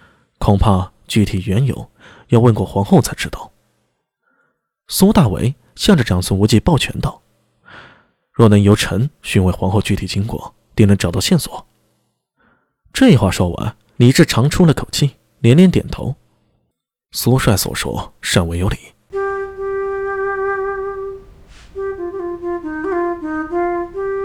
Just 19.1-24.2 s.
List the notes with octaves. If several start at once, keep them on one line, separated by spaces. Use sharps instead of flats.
G4
G4
G4
F4
G4
F4
F4
D#4
G4
F4
D#4
F4
G4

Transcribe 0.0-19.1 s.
恐怕具体缘由要问过皇后才知道。苏大为向着长孙无忌抱拳道：“若能由臣询问皇后具体经过，定能找到线索。”这话说完，李治长出了口气，连连点头。苏帅所说甚为有理，